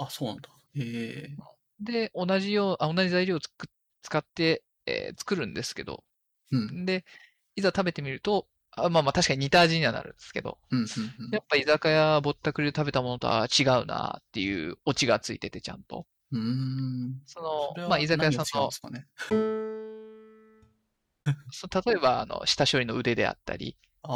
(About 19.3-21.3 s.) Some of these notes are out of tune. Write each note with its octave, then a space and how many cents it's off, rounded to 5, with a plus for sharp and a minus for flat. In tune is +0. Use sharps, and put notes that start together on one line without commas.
A3 -15